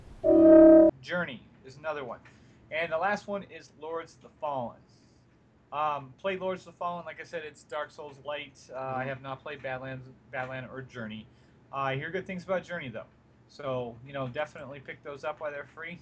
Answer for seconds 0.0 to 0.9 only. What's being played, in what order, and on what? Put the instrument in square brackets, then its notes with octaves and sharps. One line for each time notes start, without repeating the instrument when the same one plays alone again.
[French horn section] G2 E4 F#4 D5 D#5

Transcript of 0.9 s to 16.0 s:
Journey is another one. And the last one is Lords of the Fallen. Um, played Lords of the Fallen, like I said, it's Dark Souls light. Uh, I have not played Badlands, Badland or Journey. Uh, I hear good things about Journey though, so you know definitely pick those up while they're free.